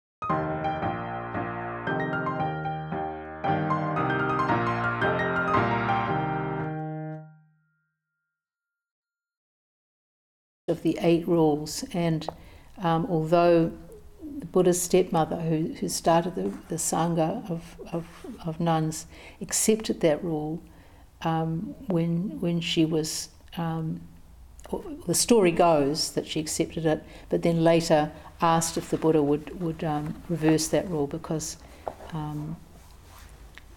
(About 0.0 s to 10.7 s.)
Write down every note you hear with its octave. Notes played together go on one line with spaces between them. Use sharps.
D#6
F1 D#2 D#3 C6
G5
A#1 A#2 G5
A#1 A#2
F1 F2 C3 D#3 G6
A#6
F6
C6
D#2 D#3 G5
G5
D#2 D#3
G1 G2 D#3 G5
C6
C2 C3 D#3 D#6
G6
F6
D#6
C6
A#1 A#2 A#5
C6
F6
F1 F2 C3 G6
A#6
F6
D#6
C2 A#2 C6
A#5
G5
C2 C3 D#3
D#3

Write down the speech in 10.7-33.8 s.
of the eight rules, and um, although the Buddha's stepmother, who, who started the, the sangha of, of, of nuns, accepted that rule um, when when she was. Um, the story goes that she accepted it, but then later asked if the Buddha would would um, reverse that rule because um,